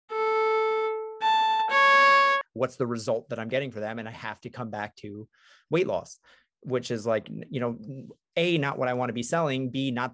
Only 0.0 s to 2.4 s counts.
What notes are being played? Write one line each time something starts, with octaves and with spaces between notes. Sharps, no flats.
A4
A5
C#5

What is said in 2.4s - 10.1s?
What's the result that I'm getting for them? And I have to come back to weight loss which is like you know a not what i want to be selling b not